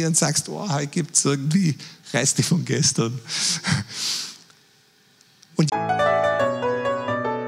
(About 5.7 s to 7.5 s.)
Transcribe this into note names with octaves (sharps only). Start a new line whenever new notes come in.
A2 E3 G#5
F#5
D5
E5
D5
B2 C#5
B4
C#5
B2 D5
A4